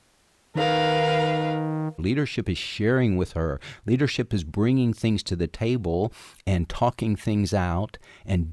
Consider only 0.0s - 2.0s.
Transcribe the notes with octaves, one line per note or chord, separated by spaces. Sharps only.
D#3 A#4 B4 F5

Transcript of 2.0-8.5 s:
Leadership is sharing with her. Leadership is bringing things to the table and talking things out and